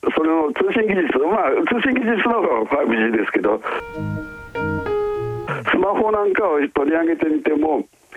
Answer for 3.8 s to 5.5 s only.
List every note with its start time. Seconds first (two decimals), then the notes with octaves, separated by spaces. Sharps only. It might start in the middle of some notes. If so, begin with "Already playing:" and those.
Already playing: A#4
3.95 G#2 D#3 G#3
4.55 F#2 D#3 G#3 D#4 A#4
4.86 G#4
5.16 A#2